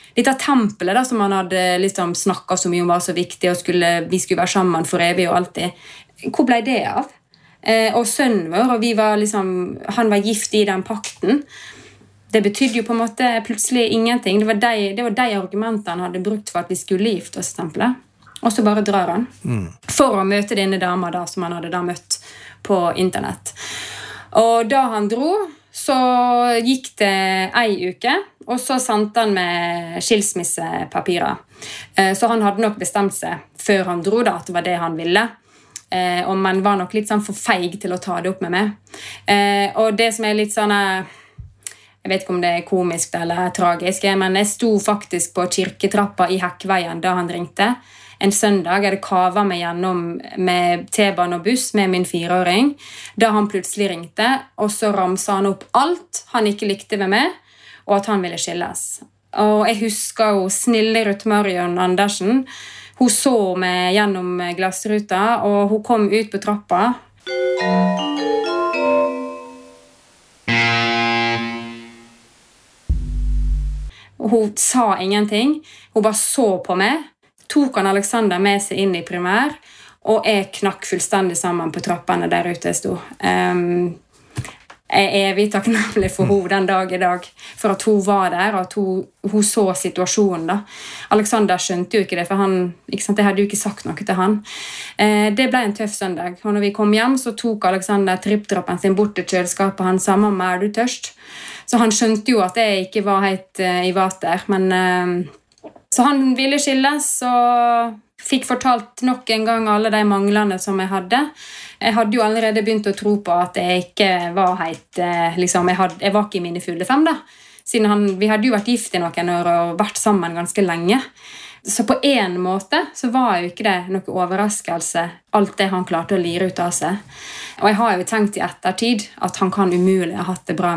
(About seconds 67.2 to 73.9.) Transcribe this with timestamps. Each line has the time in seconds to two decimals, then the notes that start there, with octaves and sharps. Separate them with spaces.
67.27 F#4 C5 G5
67.57 F#3 A#4 D#5 F5 A5 B5
67.97 D4 G5
68.17 A4 A#4 C#5 G#5
68.44 F4 E5 C6
68.73 C4 B4 D5 A#5
70.49 A#2
72.90 G1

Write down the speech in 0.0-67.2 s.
litt av tempelet da, som han hadde liksom snakka så mye om var så viktig, og skulle, vi skulle være sammen for evig og alltid. Hvor ble det av? Eh, og sønnen vår, og vi var liksom, han var gift i den pakten. Det betydde jo på en måte plutselig ingenting. Det var de, det var de argumentene han hadde brukt for at vi skulle gifte oss. tempelet. Og så bare drar han. Mm. For å møte denne dama da, som han hadde da møtt på internett. Og da han dro, så gikk det ei uke, og så sendte han med skilsmissepapirer. Eh, så han hadde nok bestemt seg før han dro da, at det var det han ville. Eh, og man var nok litt sånn for feig til å ta det opp med meg. Eh, og det som er litt sånn Jeg vet ikke om det er komisk eller tragisk, men jeg sto faktisk på kirketrappa i Hekkveien da han ringte en søndag. Jeg hadde kava meg gjennom med T-bane og buss med min fireåring da han plutselig ringte, og så ramsa han opp alt han ikke likte ved meg, og at han ville skilles. Og jeg husker jo snille Ruth Marion Andersen. Hun så meg gjennom glassruta, og hun kom ut på trappa.